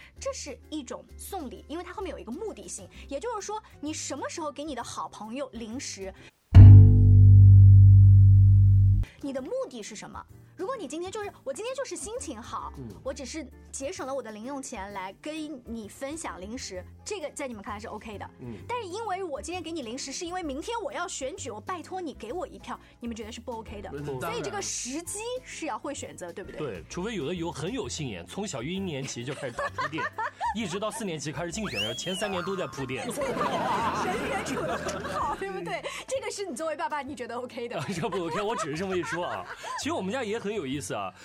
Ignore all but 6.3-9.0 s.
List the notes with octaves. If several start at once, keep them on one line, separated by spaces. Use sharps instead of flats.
G1 G2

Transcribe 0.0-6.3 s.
这是一种送礼，因为它后面有一个目的性。也就是说，你什么时候给你的好朋友零食，